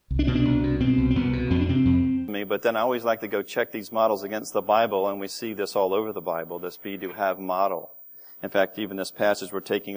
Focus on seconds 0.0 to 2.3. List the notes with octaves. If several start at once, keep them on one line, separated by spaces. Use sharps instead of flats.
C2
D4
B2 C4
D4
C2
B2
B2 C4
C2
C4
C2 B3
B2
F2 C4
D4
C3 C4
F2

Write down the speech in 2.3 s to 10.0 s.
me, but then I always like to go check these models against the Bible, and we see this all over the Bible, this be do have model. In fact, even this passage we're taking